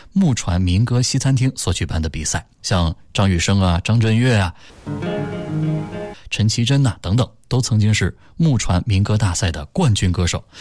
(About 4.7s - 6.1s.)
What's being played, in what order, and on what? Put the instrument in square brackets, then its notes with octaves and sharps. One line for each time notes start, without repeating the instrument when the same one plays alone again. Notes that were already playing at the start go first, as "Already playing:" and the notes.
[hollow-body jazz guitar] G#2 [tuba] D3
[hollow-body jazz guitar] F3 G#3
[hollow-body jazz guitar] G#2 [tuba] D3
[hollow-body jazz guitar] F3 G#3
[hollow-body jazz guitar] G#2 [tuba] D#3
[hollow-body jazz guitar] F3 G#3
G#2
F3 G#3